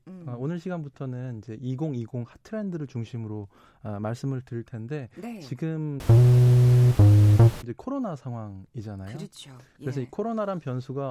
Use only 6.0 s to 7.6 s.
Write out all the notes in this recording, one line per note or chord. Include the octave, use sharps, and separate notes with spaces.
A#2
B2
G#2
A#2